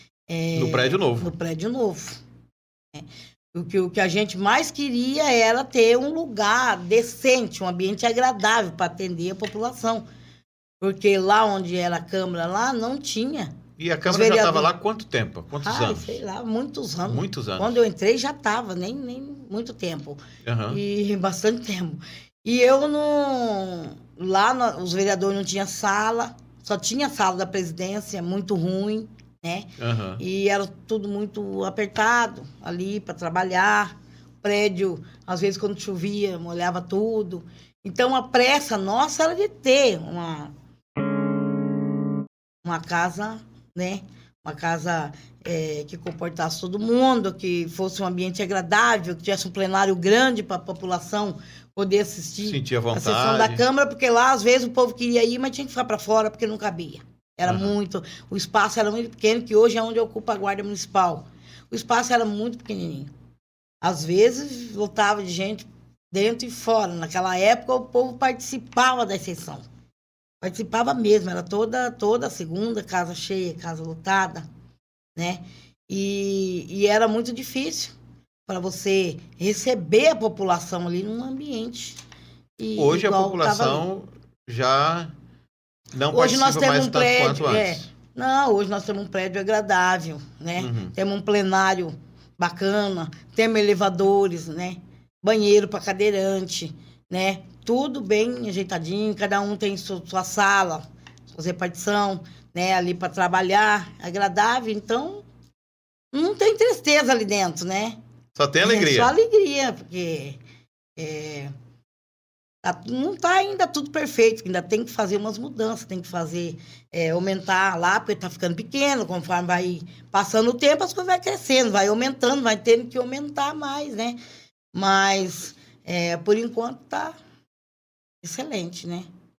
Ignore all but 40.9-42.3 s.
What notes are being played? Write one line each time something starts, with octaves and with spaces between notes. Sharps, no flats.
D3 G#3 C#4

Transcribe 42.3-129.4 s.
uma casa, né? Uma casa é, que comportasse todo mundo, que fosse um ambiente agradável, que tivesse um plenário grande para a população poder assistir Sentia a sessão da Câmara, porque lá às vezes o povo queria ir, mas tinha que ficar para fora porque não cabia. Era uhum. muito, o espaço era muito pequeno, que hoje é onde ocupa a Guarda Municipal. O espaço era muito pequenininho. Às vezes lotava de gente dentro e fora. Naquela época o povo participava da sessão. Participava mesmo, era toda toda segunda, casa cheia, casa lotada, né? E, e era muito difícil para você receber a população ali num ambiente. E, Hoje a população já não hoje nós temos um prédio, é, Não, hoje nós temos um prédio agradável, né? Uhum. Temos um plenário bacana, temos elevadores, né? Banheiro para cadeirante, né? Tudo bem ajeitadinho, cada um tem sua, sua sala, sua repartição, né? Ali para trabalhar, agradável. Então, não tem tristeza ali dentro, né? Só tem alegria. É só alegria, porque é, tá, não está ainda tudo perfeito, ainda tem que fazer umas mudanças, tem que fazer, é, aumentar lá, porque está ficando pequeno, conforme vai passando o tempo, as coisas vão crescendo, vai aumentando, vai tendo que aumentar mais, né? Mas, é, por enquanto, está excelente, né?